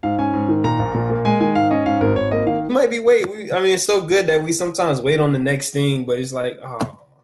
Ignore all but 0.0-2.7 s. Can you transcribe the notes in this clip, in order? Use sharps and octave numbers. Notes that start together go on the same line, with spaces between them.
G#2 F5
C#4 G#5
G#2
D#3
A#2 A#5
A#1
A#2
A#3
G#3 G#5
D#3 G#5
G#2 F5
C#4 D#5
G#2 F5
G#1 A#4
G#1 C#5
A#3 D#5
D#3 F5